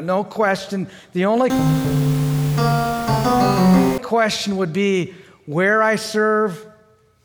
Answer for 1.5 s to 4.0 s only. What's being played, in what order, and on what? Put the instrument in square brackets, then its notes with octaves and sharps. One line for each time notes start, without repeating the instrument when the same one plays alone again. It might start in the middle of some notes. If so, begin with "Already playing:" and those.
Already playing: [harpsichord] C4
[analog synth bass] D#3
D3
[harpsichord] A#3
[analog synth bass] C#3 [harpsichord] A3
[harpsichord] B3
G3
F#3
C3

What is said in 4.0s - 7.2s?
question would be where I serve